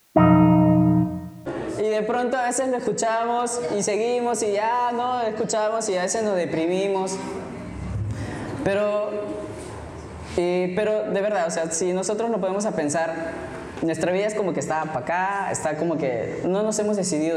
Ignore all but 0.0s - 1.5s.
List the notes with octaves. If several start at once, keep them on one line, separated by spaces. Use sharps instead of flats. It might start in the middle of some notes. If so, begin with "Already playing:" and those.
B1 F2 D#4